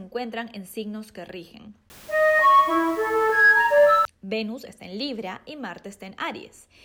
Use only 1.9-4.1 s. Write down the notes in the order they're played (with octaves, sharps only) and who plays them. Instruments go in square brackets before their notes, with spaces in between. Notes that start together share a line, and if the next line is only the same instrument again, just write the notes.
[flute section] D#5
C#6
E4
A4
A4
G#6
A#5
D5
E6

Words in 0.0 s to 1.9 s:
encuentran en signos que rigen.